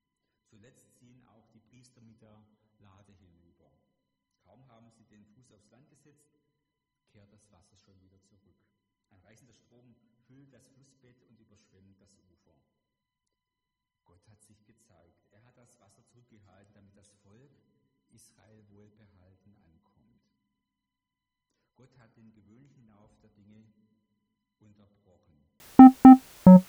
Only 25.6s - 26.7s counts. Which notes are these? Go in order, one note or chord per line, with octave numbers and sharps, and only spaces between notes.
C4
C4
F#3